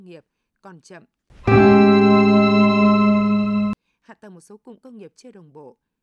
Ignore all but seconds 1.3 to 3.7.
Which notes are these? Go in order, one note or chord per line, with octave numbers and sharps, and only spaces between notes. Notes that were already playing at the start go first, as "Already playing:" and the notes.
A2 G#3 C#4 G4 C6 E6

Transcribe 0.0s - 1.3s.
nghiệp còn chậm.